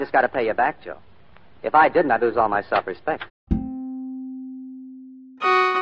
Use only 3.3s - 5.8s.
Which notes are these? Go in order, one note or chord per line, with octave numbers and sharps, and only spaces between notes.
C4
F#4 D#6